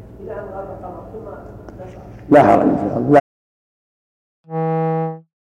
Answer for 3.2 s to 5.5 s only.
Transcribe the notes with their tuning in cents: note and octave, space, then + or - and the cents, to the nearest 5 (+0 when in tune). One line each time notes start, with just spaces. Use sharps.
E3 -35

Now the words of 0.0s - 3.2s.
إلى أن غاب القمر ثم لا حرج إن شاء الله.